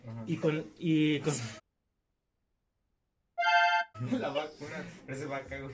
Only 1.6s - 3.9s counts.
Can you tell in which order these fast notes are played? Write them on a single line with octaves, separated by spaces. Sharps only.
F5 G6 A5